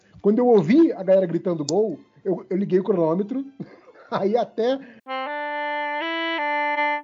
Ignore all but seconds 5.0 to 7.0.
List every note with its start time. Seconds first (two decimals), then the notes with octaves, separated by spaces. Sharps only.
5.08 C4
5.27 D4
6.01 E4
6.38 D4
6.76 D4